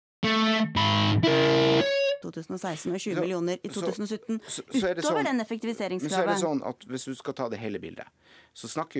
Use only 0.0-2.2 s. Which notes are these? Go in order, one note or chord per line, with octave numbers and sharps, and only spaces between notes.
A3
G#2 B5
E4 A#4
C#5